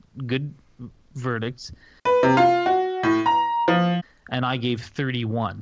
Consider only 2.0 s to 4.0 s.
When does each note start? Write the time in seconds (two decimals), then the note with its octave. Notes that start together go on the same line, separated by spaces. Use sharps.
2.05 B4
2.23 C3
2.37 F4
2.66 F#4
3.03 A2
3.26 A#5
3.68 F3